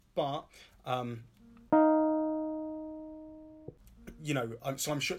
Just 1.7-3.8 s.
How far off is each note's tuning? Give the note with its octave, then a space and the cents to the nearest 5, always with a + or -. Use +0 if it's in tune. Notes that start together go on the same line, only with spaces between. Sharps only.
D#4 +0 F5 +0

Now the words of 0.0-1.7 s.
But um,